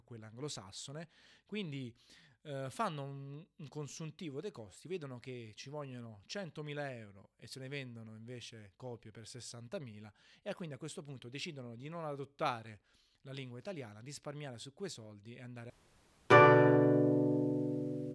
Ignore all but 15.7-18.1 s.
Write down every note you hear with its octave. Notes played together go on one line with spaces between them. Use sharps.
B2 D3 D5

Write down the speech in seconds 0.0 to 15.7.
quella anglosassone. Quindi eh, fanno un, un, consuntivo dei costi, vedono che ci vogliono 100.000 euro e se ne vendono invece copie per 60.000 e quindi a questo punto decidono di non adottare la lingua italiana, risparmiare su quei soldi e andare